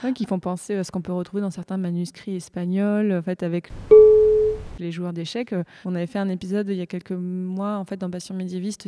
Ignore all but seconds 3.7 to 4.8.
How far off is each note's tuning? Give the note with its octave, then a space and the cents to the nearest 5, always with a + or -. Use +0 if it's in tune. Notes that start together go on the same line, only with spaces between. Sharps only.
A4 -45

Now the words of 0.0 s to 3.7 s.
qui font penser à ce qu'on peut retrouver dans certains manuscrits espagnols, en fait, avec